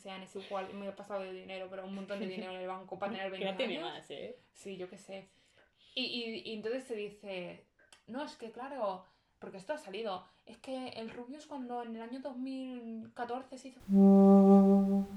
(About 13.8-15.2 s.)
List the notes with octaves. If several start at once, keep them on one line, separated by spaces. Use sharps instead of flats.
G3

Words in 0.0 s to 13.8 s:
sean, es igual, me he pasado de dinero, pero un montón de dinero en el banco para tener 20 Que no tiene años. más, ¿eh? Sí, yo qué sé. Y, y, y entonces se dice, no, es que claro, porque esto ha salido, es que el Rubius cuando en el año 2014 se hizo